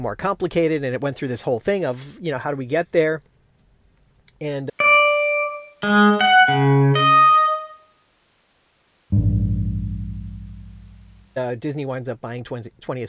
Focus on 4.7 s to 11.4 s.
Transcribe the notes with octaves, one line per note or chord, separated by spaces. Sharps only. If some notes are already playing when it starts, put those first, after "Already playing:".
D5
G#3
F#5
C#3
D#5
A1 G2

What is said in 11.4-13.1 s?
uh, Disney winds up buying 20th